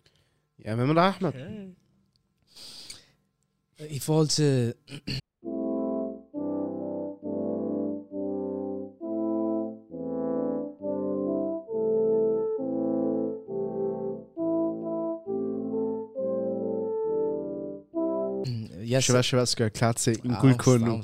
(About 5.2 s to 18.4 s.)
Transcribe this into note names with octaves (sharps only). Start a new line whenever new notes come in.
C2 C3 A3 C4 E4
G2 E3 C4 D4
D4
G2 E3 A3 C4 D4
D4
G2 G3 C4 D4
A2 A3 C4 E4
E2 E3 A3 C4
D4
G2 D3 G3 C4 D4
E4
C2 C3 E3 A3 A4
A2 E3 A3 C4
A4
C2 C3 E3 A3 G4
A1 A2 E3 E4
E4
A1 A2 A3 C4 G4
A4
A2 G3 C4 C5
A4
E2 D3 G3
C2 C3 G3 E4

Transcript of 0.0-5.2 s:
Ja, hvad med dig, Ahmed? Okay. I forhold til...